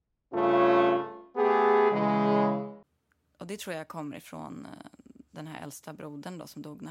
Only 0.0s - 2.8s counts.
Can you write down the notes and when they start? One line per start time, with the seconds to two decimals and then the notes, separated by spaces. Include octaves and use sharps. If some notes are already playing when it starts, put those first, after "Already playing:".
0.33 G2 C#3 A3 C#4 F4
1.36 A3 B3 G4 G#4
1.91 C#3 E3 G#3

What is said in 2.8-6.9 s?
och det tror jag kommer ifrån eh, den här äldsta brodern då, som dog när